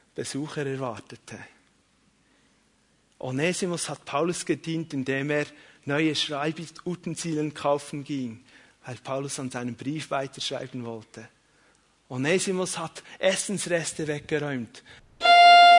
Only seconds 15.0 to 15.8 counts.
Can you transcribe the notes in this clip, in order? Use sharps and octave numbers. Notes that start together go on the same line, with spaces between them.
F5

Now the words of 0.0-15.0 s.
Besucher erwartete. Onesimus hat Paulus gedient, indem er neue Schreibutensilien kaufen ging, weil Paulus an seinem Brief weiterschreiben wollte. Onesimus hat Essensreste weggeräumt,